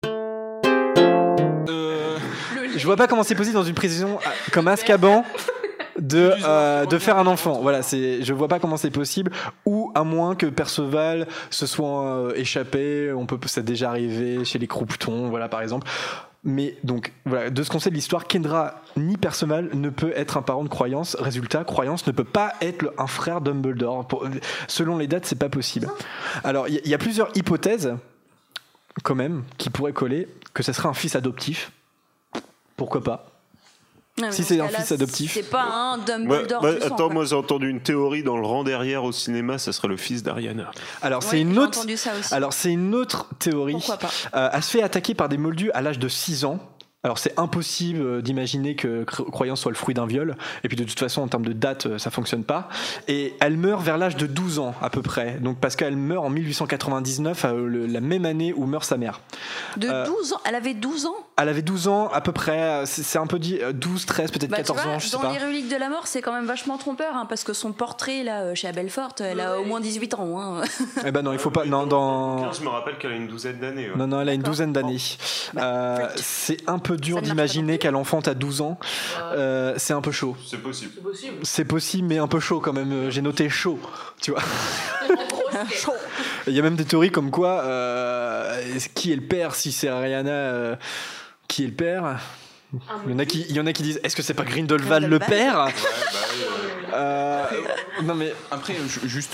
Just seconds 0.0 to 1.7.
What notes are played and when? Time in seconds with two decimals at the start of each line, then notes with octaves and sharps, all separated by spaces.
0.03 A3
0.64 C4 G4 G#4 C5
0.96 F3 A3 C#4 E5
1.38 D#3